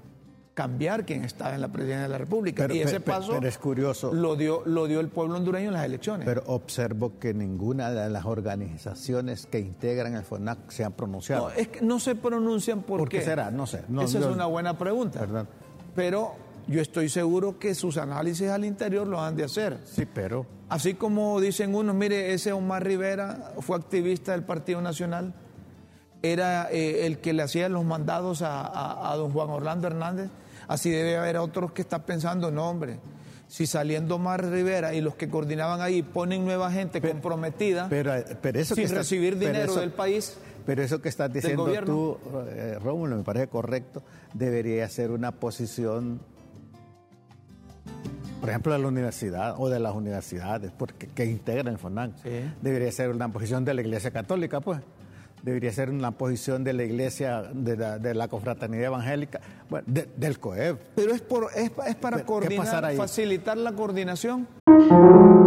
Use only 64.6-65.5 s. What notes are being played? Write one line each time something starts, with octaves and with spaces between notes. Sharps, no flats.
D#4
F3
F#3
G#3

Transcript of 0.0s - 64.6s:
cambiar quien estaba en la presidencia de la República. Pero- y ese pero- paso pero es curioso. Lo, dio, lo dio el pueblo hondureño en las elecciones. Pero observo que ninguna de las organizaciones que integran el FONAC se han pronunciado. no, es que no se pronuncian por, ¿Por qué será? No sé. No, Esa yo- es una buena pregunta. ¿Verdad? Pero yo estoy seguro que sus análisis al interior lo han de hacer. Sí, pero... Así como dicen unos, mire, ese Omar Rivera fue activista del Partido Nacional, era eh, el que le hacía los mandados a, a- a don Juan Orlando Hernández, así debe haber otros que están pensando, no hombre, si saliendo Omar Rivera y los que coordinaban ahí ponen nueva gente comprometida Pero, pero eso sin que está- recibir pero dinero eso- del país, Pero eso que estás diciendo tú, eh, Rómulo, me parece correcto, debería ser una posición, por ejemplo, de la universidad o de las universidades porque, que integran el FONAC. Sí. Debería ser una posición de la Iglesia Católica, pues. Debería ser una posición de la Iglesia, de la, de la Confraternidad Evangélica, bueno, de- del COEP. pero es, por, es, es para ¿Qué coordinar, facilitar la coordinación.